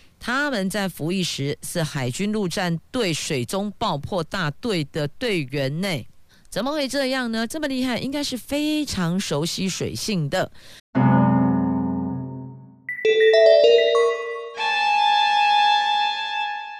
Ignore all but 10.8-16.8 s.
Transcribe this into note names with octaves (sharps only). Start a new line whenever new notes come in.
F#2 C3 G#3 B3 D4
B6
A4
A#6
E5
D5
A#4
B6
C#6
G#5 A5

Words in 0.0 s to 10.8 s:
他们在服役时是海军陆战队水中爆破大队的队员呢，怎么会这样呢？这么厉害，应该是非常熟悉水性的。